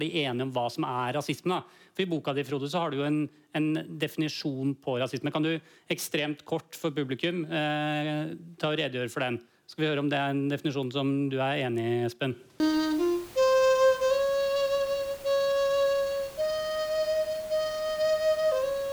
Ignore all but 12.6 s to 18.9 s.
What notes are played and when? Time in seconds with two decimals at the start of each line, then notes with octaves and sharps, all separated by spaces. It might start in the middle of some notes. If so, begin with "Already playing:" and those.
Already playing: D#4
12.98 F4
13.36 C5
14.00 C5
14.11 C#5
15.24 C#5
16.38 D#5
17.50 D#5
18.52 C5
18.63 C#5